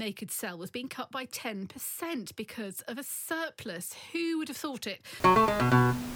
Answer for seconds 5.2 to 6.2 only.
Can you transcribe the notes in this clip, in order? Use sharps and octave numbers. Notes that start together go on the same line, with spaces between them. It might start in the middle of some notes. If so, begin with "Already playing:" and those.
F#3
A3
G#3
B2
B2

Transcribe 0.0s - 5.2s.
they could sell was being cut by 10% because of a surplus. Who would have thought it?